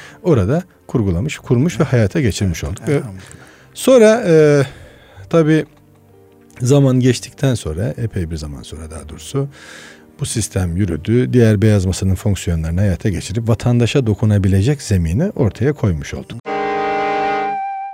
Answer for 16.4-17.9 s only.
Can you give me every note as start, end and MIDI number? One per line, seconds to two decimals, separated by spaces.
16.47 17.51 50
16.47 17.51 51
16.47 17.51 56
16.47 17.89 79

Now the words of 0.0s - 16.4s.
orada kurgulamış, kurmuş ve hayata geçirmiş olduk. Sonra e, tabii zaman geçtikten sonra epey bir zaman sonra daha doğrusu bu sistem yürüdü. Diğer beyaz masanın fonksiyonlarını hayata geçirip vatandaşa dokunabilecek zemini ortaya koymuş olduk.